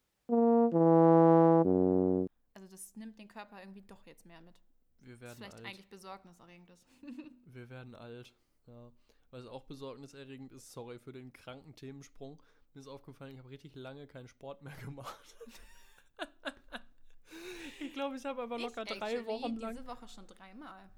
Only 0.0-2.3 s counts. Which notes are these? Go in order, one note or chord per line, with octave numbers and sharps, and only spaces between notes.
A#3
E3
F#2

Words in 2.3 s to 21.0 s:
Also das nimmt den Körper irgendwie doch jetzt mehr mit. Wir werden vielleicht alt. eigentlich besorgniserregend ist. Wir werden alt. Ja. Was auch besorgniserregend ist, sorry für den kranken Themensprung. Mir ist aufgefallen, ich habe richtig lange keinen Sport mehr gemacht. ich glaube, ich habe aber locker ich drei Wochen lang. diese Woche schon dreimal.